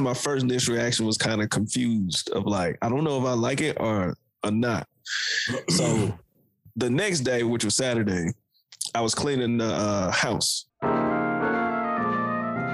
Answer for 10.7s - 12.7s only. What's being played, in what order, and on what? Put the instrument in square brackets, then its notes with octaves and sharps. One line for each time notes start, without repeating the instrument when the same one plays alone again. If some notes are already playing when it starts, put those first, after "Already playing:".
[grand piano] C#3 F3 A#3 D#4 G4 [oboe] E5
[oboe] F5
[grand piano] A#3 C#4 F4 A4 C#5 [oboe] F#5
[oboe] F5
E5
D#5
[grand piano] A#2 F3 G#3 [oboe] D5
[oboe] D5
D#5
E5
[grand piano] C3 E3 [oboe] F5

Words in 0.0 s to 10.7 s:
my first initial reaction was kind of confused of like, I don't know if I like it or or not. So the next day, which was Saturday, I was cleaning the uh, house,